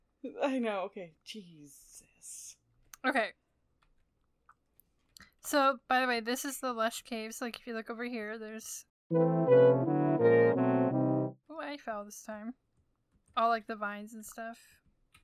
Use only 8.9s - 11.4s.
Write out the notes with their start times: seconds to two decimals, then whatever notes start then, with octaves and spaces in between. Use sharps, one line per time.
9.11 E3 A3 C4 E4 B4
9.47 C3 F3 A3 C#4 B4
9.83 D3 F#3 B3 E4
10.18 A#2 F3 G#3 C#4 A#4
10.54 B2 F#3 A3 C4
10.89 C3 E3 G3 C4 D#4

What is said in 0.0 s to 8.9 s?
I know, okay. Jesus. Okay. So, by the way, this is the lush caves. Like, if you look over here, there's.